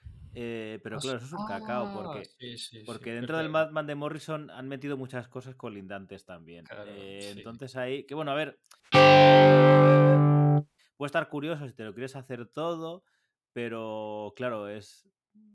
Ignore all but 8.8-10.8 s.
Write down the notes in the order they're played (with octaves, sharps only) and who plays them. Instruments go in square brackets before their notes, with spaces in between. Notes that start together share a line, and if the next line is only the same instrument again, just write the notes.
[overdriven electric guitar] D3 G4 [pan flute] C5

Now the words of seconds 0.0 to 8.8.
Eh, pero claro, eso es un cacao, porque sí, sí, Porque sí, dentro del. Batman de Morrison han metido muchas cosas colindantes también. Claro, Eh. Entonces ahí, que bueno, a ver,